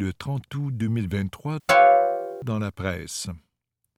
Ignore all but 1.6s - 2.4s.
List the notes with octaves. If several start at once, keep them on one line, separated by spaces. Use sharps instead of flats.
F4 G4 B4 C#5 E5 F5